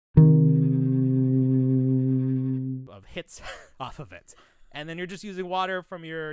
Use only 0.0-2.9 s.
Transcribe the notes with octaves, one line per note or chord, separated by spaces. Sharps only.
C3 D#3